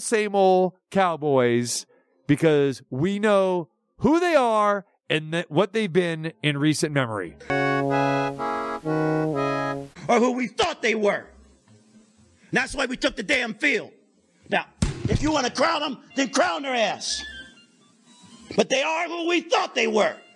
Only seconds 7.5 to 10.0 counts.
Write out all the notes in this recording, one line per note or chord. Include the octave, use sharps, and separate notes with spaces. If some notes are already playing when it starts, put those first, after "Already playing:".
Already playing: C#3 F#4 C#5 F#5
G#4 B4 E5 G#5
A#3 C#4 E4 G#4
D#3 C#4 F#4 B4
C#3 E4 G#4 D#5 G#5